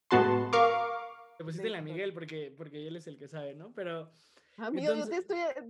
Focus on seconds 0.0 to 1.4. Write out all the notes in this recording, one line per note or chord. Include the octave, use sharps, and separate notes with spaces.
A2 G#3 B3 F#4 A5 C6
A#4 F5 C#6 D6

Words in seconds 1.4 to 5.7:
a historia. Miguel porque, porque él es el que sabe, ¿no? Pero Amigo, yo te Entonces- estoy,